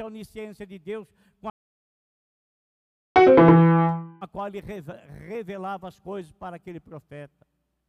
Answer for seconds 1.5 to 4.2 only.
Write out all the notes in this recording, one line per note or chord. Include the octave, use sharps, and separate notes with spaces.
F#4
C4
E3
E3